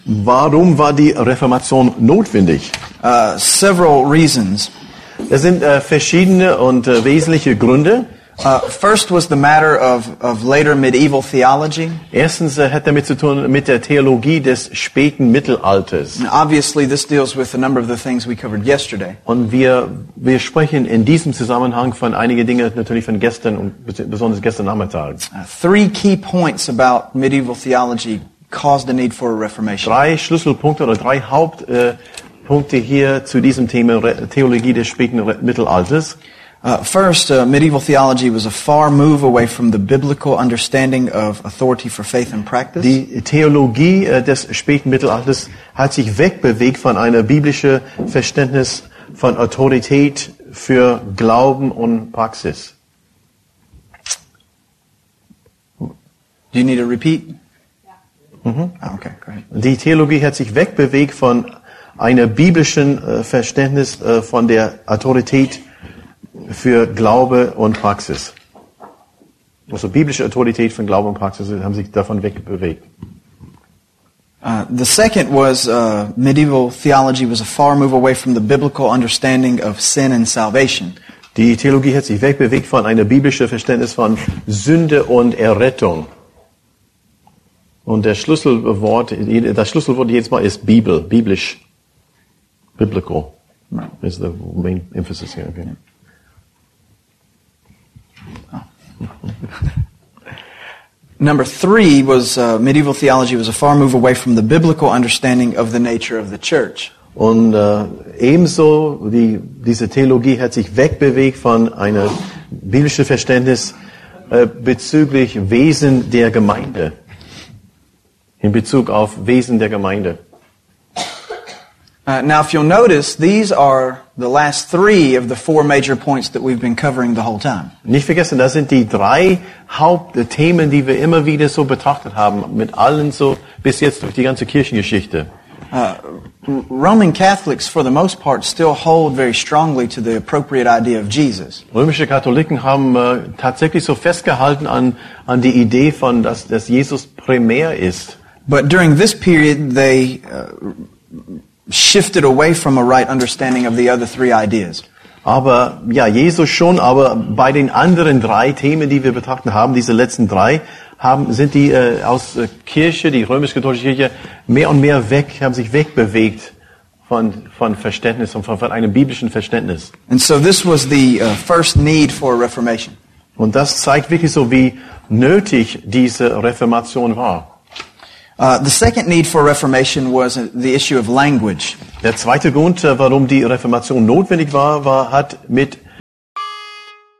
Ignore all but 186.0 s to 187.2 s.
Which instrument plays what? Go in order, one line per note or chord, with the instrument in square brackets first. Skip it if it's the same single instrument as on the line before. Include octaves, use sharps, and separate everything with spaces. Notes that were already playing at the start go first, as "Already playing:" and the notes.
[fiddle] G#4 [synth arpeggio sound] D6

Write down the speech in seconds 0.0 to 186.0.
Warum war die Reformation notwendig? Uh, several reasons. Es sind äh, verschiedene und äh, wesentliche Gründe. Uh, first was the matter of, of later medieval theology. Erstens äh, hat damit zu tun mit der Theologie des späten Mittelalters. And obviously, this deals with a number of the things we covered yesterday. Und wir, wir sprechen in diesem Zusammenhang von einige Dinge natürlich von gestern und besonders gestern Nachmittag. Uh, three key points about medieval theology caused a need for a reformation. Drei Schlüsselpunkte oder drei Hauptpunkte äh, hier zu diesem Thema Theologie des späten Mittelalters. Uh, first, uh, medieval theology was a far move away from the biblical understanding of authority for faith and practice. Die Theologie äh, des späten Mittelalters hat sich wegbewegt von einer biblischen Verständnis von Autorität für Glauben und Praxis. Do you need a repeat? Oh, okay, go ahead. Die Theologie hat sich wegbewegt von einer biblischen äh, Verständnis äh, von der Autorität für Glaube und Praxis. Also biblische Autorität von Glaube und Praxis haben sich davon wegbewegt. Uh, the second was uh, medieval theology was a far move away from the biblical understanding of sin and salvation. Die Theologie hat sich wegbewegt von einer biblischen Verständnis von Sünde und Errettung. Und der Schlüsselwort, das Schlüsselwort jedes Mal ist Bibel, biblisch, biblical. Is the main emphasis here. Okay. Number three was uh, medieval theology was a far move away from the biblical understanding of the nature of the church. Und äh, ebenso die, diese Theologie hat sich wegbewegt von einer biblischen Verständnis äh, bezüglich Wesen der Gemeinde. In Bezug auf Wesen der Gemeinde. Uh, now, if you'll notice, these are the last three of the four major points that we've been covering the whole time. Nicht vergessen, das sind die drei Hauptthemen, die wir immer wieder so betrachtet haben, mit allen so bis jetzt durch die ganze Kirchengeschichte. Roman Catholics, for the most part, still hold very strongly to the appropriate idea of Jesus. Römische Katholiken haben äh, tatsächlich so festgehalten an, an die Idee von, dass, dass Jesus primär ist. But during this period, they uh, shifted away from a right understanding of the other three ideas. Aber ja, Jesus schon, aber bei den anderen drei Themen, die wir betrachten haben, diese letzten drei, haben, sind die äh, aus äh, Kirche, die römisch-katholische Kirche, mehr und mehr weg, haben sich wegbewegt von, von Verständnis und von, von einem biblischen Verständnis. And so this was the uh, first need for a reformation. Und das zeigt wirklich so, wie nötig diese Reformation war. Uh, the second need for reformation was uh, the issue of language. Der zweite Grund, äh, warum die Reformation notwendig war, war, hat mit